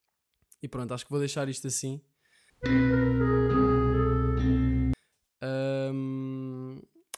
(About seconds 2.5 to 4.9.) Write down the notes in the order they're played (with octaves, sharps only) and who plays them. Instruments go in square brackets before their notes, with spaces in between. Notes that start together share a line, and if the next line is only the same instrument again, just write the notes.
[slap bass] C2 B2 G3 C4 [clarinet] B4
[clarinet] A#4
G#4
[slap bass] C2 B2 G3 C4 [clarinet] G#4
[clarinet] A4
[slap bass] C2 B2 G3 C4